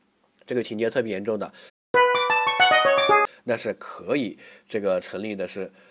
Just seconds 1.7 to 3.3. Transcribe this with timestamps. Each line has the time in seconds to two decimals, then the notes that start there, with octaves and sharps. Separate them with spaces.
1.94 B4
2.15 D6
2.30 A5
2.47 C#6
2.60 F#5
2.71 D#5
2.85 C#5
2.98 D6
3.09 G#4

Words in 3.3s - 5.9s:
那是可以这个成立的是，